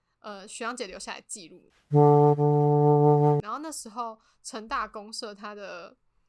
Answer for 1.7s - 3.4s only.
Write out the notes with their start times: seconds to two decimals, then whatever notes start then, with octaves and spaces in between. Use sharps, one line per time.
1.91 D3
2.37 D3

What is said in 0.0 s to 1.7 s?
呃学长姐留下来记录。